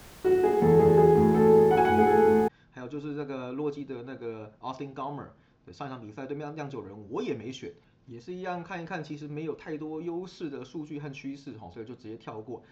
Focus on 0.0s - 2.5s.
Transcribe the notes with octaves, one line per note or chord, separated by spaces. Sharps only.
F#3 F#4
F#3 G#4
E2 A4
E2 G#4
F#3 G#4
A2
A2 A4
A2
F#3 F#5
G#5
A2 F#5
G#4
A2 A4
A2